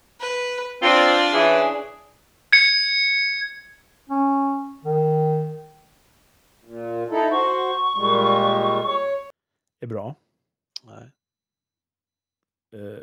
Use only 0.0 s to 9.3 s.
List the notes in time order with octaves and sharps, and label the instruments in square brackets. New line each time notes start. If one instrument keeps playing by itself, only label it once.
[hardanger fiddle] B4
[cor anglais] C4 [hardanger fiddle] D4 D5 [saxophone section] F4
[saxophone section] C#3 E3 [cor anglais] G#4
[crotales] G#6 C#7
[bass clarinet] C#4
D#3
[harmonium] A#2
D#4 E4 A4
[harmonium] F#4 C5 [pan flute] C#6
[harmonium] A#2 G3 G#3
C#5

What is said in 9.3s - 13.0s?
är bra. Nej. Eh,